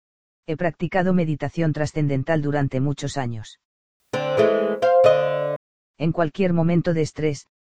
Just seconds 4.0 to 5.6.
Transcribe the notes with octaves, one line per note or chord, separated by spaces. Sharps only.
D3 C4
E3 G#3 A3
C5 F5
D3 D#5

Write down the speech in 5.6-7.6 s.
En cualquier momento de estrés,